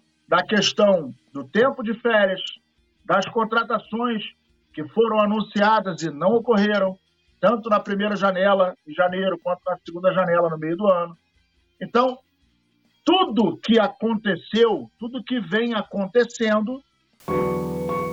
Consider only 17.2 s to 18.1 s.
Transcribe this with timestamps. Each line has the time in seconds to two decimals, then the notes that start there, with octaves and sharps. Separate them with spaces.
17.28 E2 D3 F#3 B3 D4 C#6
17.89 C#6